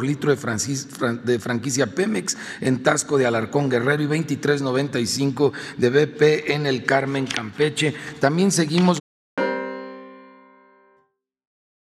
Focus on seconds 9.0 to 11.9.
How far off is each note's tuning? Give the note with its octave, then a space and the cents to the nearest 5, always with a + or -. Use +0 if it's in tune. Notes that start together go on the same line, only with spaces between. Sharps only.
G3 +0 C4 +0 A#4 +40